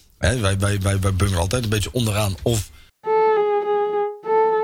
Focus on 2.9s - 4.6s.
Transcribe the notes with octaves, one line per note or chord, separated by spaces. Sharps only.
A4
G#4
G#4
A4